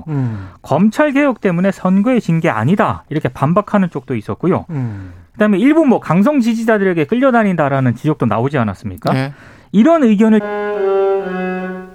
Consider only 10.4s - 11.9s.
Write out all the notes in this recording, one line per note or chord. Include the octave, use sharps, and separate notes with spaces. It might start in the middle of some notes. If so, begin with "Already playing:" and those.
Already playing: G#3
G3
F#3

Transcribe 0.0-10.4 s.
음. 검찰 개혁 때문에 선거에 진게 아니다 이렇게 반박하는 쪽도 있었고요. 음. 그다음에 일부 뭐 강성 지지자들에게 끌려다닌다라는 지적도 나오지 않았습니까? 예. 이런 의견을